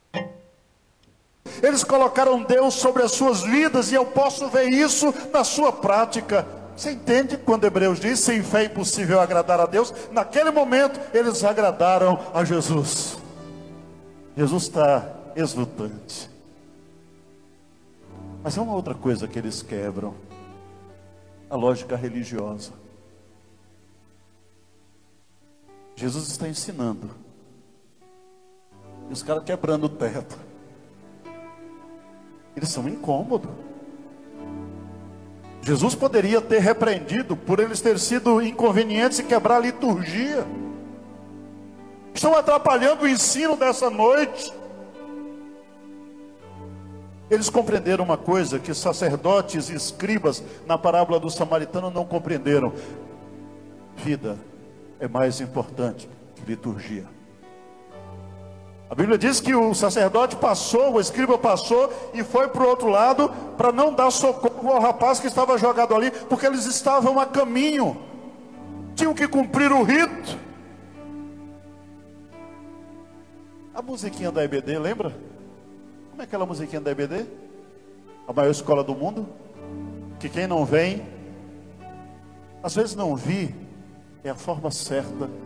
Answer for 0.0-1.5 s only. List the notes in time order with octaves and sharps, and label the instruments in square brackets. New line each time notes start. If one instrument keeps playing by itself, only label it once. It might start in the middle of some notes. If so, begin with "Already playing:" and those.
[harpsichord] E3 F3 G3 D5 A#5 C6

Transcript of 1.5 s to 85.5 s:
Eles colocaram Deus sobre as suas vidas e eu posso ver isso na sua prática. Você entende quando Hebreus diz: sem fé é impossível agradar a Deus? Naquele momento eles agradaram a Jesus. Jesus está exultante. Mas há uma outra coisa que eles quebram: a lógica religiosa. Jesus está ensinando. E os caras quebrando o teto. Eles são incômodos. Jesus poderia ter repreendido por eles terem sido inconvenientes e quebrar a liturgia. Estão atrapalhando o ensino dessa noite. Eles compreenderam uma coisa que sacerdotes e escribas na parábola do samaritano não compreenderam: vida é mais importante que liturgia. A Bíblia diz que o sacerdote passou, o escriba passou e foi para o outro lado para não dar socorro ao rapaz que estava jogado ali, porque eles estavam a caminho, tinham que cumprir o rito. A musiquinha da EBD, lembra? Como é aquela musiquinha da EBD? A maior escola do mundo? Que quem não vem, às vezes não vi, é a forma certa